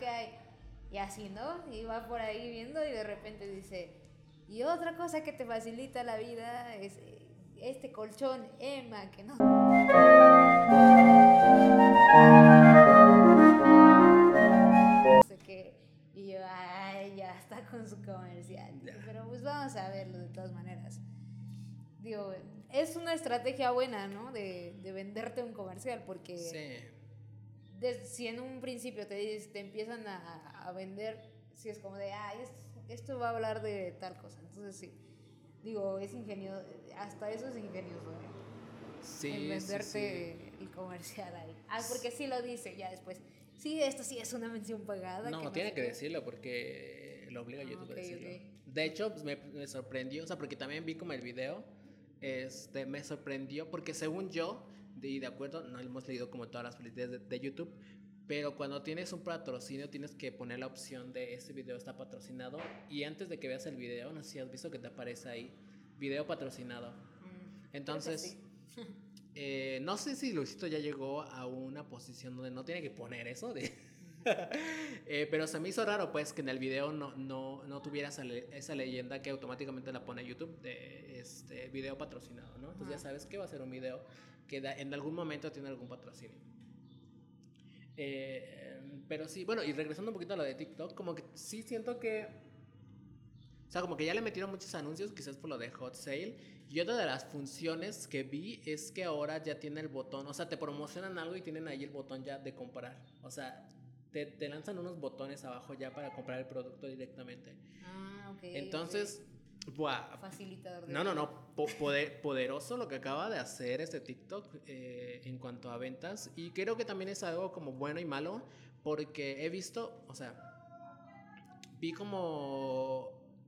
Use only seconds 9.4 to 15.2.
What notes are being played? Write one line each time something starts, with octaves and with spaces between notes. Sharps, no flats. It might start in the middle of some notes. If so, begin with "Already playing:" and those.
Already playing: C#3 G#3 C4
F5
C#5
A#2 F3 C4 D#5
G5
F5
C#3 F3 A#3 G5
F5
G5
A#2 G#3 C4
A#5
A#5
G#5
D#3 A#3 A#5
G#5
G#5
G5
F5
D#5
C#3 G3 A#3 D#5
G#4
F4
D#4
C#3 G3 C4 D#4
F4
C#3 G3 A#3 D#5
G5
G#5
C3 D#3 G#3 A#5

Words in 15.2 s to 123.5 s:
sé qué. Y yo, ay, ya está con su comercial. Pero pues vamos a verlo de todas maneras. Digo, es una estrategia buena, ¿no? De, de venderte un comercial, porque Sí. si en un principio te, te empiezan a, a vender, si es como de, ay, es- esto va a hablar de tal cosa. Entonces sí, digo, es ingenioso, hasta eso es ingenioso, ¿eh? Sí, en sí, venderte el comercial ahí. Ah, porque sí lo dice ya después. Sí, esto sí es una mención pagada. No, no tiene que qué". decirlo porque lo obliga a Ah, YouTube ok, a decirlo. ok. De hecho, pues, me, me sorprendió, o sea, porque también vi como el video, este, me sorprendió porque según yo, de, y de acuerdo, no hemos leído como todas las políticas de, de YouTube, pero cuando tienes un patrocinio tienes que poner la opción de este video está patrocinado y antes de que veas el video, no sé si has visto que te aparece ahí, video patrocinado. Mm, Entonces, sí. eh, no sé si Luisito ya llegó a una posición donde no tiene que poner eso de... Eh, pero se me hizo raro pues que en el video no, no, no tuviera esa, le- esa leyenda que automáticamente la pone YouTube de este video patrocinado, ¿no? Entonces ya sabes que va a ser un video que en algún momento tiene algún patrocinio. Eh, pero sí, bueno, y regresando un poquito a lo de TikTok, como que sí siento que... O sea, como que ya le metieron muchos anuncios, quizás por lo de Hot Sale. Y otra de las funciones que vi es que ahora ya tiene el botón, o sea, te promocionan algo y tienen ahí el botón ya de comprar. O sea, te, te lanzan unos botones abajo ya para comprar el producto directamente. Ah, ok. Entonces, buah, Facilitador de no, no, no. po- poder- poderoso lo que acaba de hacer este TikTok eh, en cuanto a ventas. Y creo que también es algo como bueno y malo. Porque he visto, o sea, vi como